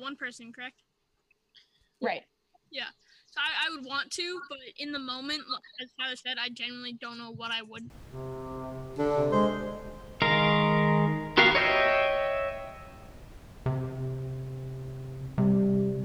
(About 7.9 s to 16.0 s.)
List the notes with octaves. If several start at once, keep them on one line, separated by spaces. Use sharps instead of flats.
C3
D3 D4
C3
G#3 C5
D#3 G#3 A#4 F5
B3 F#4 G4 A#4 F5
C#5 D#5 E5 G5
C3
C3 G3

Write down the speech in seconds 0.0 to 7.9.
one person, correct? Right. Yeah. So I, I would want to, but in the moment, as Tyler said, I genuinely don't know what I would